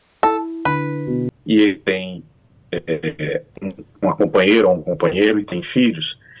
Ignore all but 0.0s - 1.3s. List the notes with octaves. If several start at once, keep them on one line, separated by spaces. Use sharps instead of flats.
E4 A4
D3 B4
B2